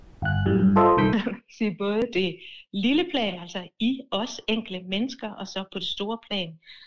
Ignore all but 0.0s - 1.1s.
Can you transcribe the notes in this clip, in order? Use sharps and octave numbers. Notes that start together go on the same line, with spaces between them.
G1 F#6
F#2 A2 G3
G2
F4 A4 C5 D#5 E5
C2 D#3 G6 B6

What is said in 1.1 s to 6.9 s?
sige, både det lille plan, altså i os enkelte mennesker, og så på det store plan,